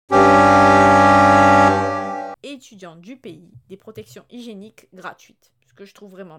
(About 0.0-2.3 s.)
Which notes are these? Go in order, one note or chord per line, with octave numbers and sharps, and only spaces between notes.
G2 C#4 G4